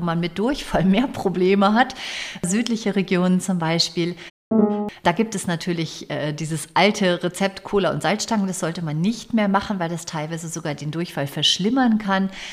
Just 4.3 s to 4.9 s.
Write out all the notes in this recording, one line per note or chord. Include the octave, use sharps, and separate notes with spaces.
A3
G#3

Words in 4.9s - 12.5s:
Da gibt es natürlich äh, dieses alte Rezept Cola und Salzstangen. Das sollte man nicht mehr machen, weil das teilweise sogar den Durchfall verschlimmern kann.